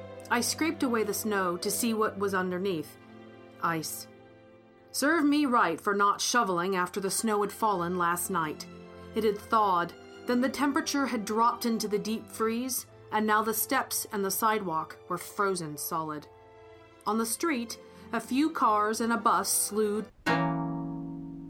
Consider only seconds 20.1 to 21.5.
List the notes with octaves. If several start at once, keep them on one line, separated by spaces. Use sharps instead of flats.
E3 F#3 A#3 C#4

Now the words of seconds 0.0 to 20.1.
I scraped away the snow to see what was underneath. Ice. Serve me right for not shoveling after the snow had fallen last night. It had thawed, then the temperature had dropped into the deep freeze, and now the steps and the sidewalk were frozen solid. On the street, a few cars and a bus slewed